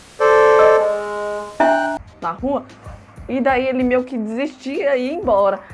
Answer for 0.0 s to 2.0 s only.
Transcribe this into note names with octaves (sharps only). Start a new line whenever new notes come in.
A4 C5 D5
D#5 E6
G#3
D4 E5 G5 A#5 F#6